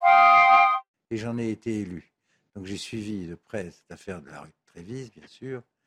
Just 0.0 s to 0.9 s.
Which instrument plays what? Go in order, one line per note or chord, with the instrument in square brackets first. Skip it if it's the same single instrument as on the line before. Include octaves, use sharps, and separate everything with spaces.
[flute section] F5 G5 C6 D#6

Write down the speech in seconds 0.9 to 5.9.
et j'en ai été élu. Donc j'ai suivi de près cette affaire de la rue de Trévise, bien sûr,